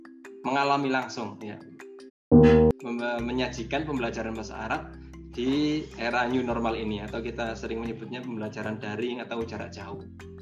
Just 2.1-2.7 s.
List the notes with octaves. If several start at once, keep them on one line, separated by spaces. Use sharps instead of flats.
D#2